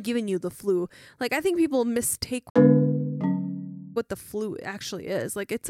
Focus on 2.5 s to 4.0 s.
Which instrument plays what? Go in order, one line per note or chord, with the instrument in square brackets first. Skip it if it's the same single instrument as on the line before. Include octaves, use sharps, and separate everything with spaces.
[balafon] D3 G#3 B3 D4 B4
F#3 C#4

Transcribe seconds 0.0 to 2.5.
giving you the flu like i think people mistake